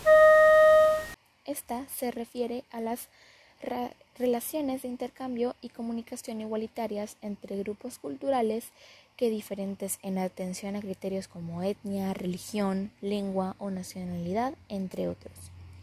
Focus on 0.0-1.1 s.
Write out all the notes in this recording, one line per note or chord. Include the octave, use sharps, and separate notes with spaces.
D#5